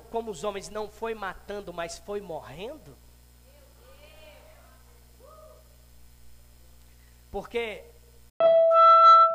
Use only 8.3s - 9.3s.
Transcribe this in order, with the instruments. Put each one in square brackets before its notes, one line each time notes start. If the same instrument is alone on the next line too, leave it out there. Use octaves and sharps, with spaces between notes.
[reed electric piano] E5
[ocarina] E6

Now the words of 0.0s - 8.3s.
como os homens não foi matando, mas foi morrendo. Porque